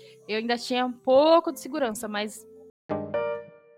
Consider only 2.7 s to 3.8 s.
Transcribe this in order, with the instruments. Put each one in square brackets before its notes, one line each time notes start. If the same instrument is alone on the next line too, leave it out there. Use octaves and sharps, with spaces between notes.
[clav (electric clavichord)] G2 D#3 G#3 D4 G4
[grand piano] A#4 D5